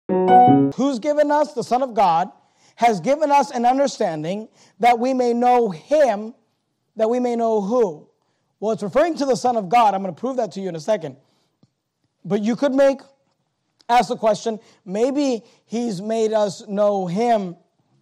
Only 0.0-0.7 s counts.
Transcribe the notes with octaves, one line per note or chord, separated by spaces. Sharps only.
F#3
B3 F#5
C#3